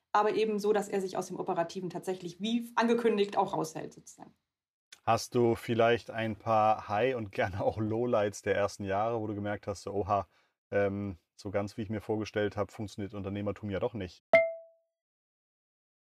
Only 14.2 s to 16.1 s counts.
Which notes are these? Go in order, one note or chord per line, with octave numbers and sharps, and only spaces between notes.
E5 C7